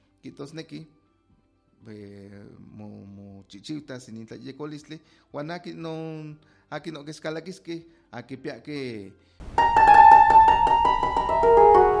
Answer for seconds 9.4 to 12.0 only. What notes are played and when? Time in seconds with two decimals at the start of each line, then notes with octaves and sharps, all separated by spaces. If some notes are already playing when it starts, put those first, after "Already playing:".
9.58 A#5
9.76 A5
9.87 G#5
9.94 A5
10.11 A5
10.30 A5
10.48 A#5
10.67 A#5
10.85 B5
11.03 B5
11.16 A#5
11.29 E5
11.43 A#4
11.57 G#4
11.74 F#4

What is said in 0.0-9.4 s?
kitosneki mo mo chichiutas inin tlayekolistli huan aki non aki no kescalaquisque aki piaque